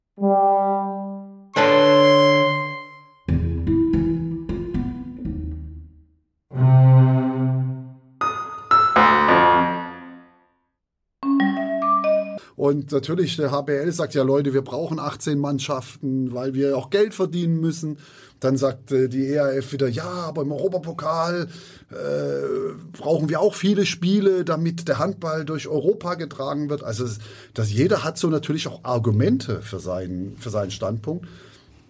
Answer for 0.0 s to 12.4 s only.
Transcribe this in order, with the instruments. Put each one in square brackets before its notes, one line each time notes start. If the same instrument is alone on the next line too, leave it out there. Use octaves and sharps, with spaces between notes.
[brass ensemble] G3
[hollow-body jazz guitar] D3 B4 A5 [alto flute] C#5 [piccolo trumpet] C6
[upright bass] E2
E4
E3
F4
B3
D#2
[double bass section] C3
[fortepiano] D#6
E6
D2
F2
[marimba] C#4
G3
E5
D6
D#5